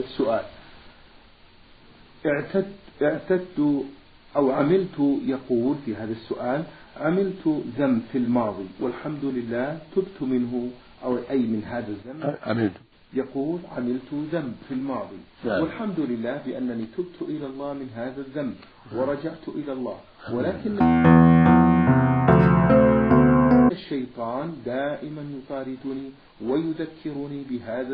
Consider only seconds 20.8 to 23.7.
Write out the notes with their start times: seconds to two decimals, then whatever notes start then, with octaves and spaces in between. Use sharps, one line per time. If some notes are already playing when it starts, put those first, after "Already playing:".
Already playing: E2
21.04 E2 E3
21.46 E2 F3
21.87 C3
22.28 D2 F3
22.69 A3 C4
23.10 D2 B3
23.51 B3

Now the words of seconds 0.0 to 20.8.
السؤال اعتدت اعتدت أو عملت يقول في هذا السؤال عملت ذنب في الماضي والحمد لله تبت منه أو أي من هذا الذنب. عملت. يقول عملت ذنب في الماضي. نعم. والحمد لله بأنني تبت إلى الله من هذا الذنب ورجعت إلى الله. ولكن